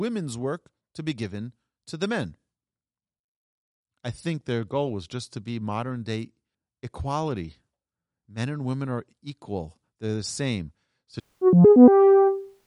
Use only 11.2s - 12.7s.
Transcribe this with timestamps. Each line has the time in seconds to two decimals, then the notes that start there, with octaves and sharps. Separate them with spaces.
11.41 F#4
11.53 F3
11.64 G#4
11.76 B3
11.88 G4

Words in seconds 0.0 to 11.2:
women's work to be given to the men. I think their goal was just to be modern day equality men and women are equal. They're the same. So